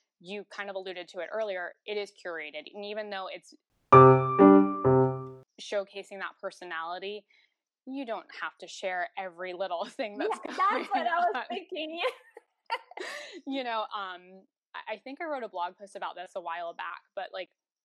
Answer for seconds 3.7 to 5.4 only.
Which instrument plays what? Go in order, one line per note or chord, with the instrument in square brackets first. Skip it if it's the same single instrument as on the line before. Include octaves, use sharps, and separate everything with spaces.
[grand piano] C3 D6
G3 D4
C3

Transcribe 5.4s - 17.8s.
showcasing that personality, you don't have to share every little thing that's yeah, That's what I was on. thinking. you know, um, I think I wrote a blog post about this a while back, but like